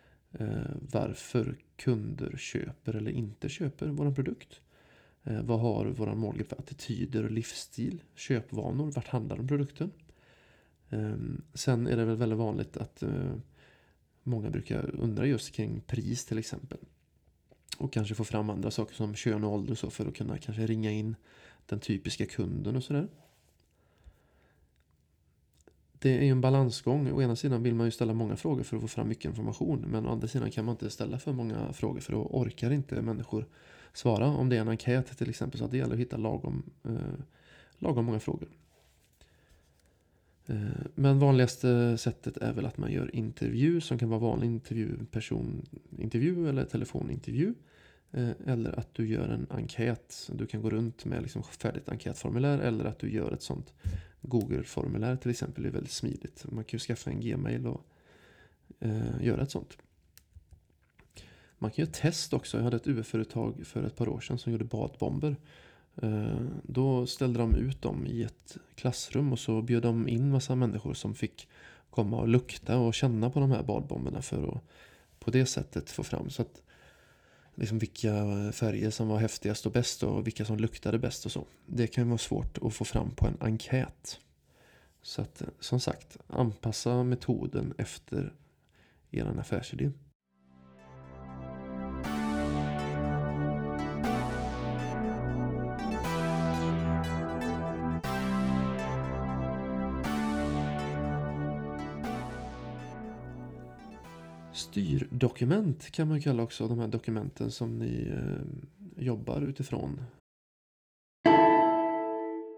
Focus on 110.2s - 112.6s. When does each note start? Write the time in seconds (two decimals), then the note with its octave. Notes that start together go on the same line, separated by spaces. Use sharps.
111.26 E4 A4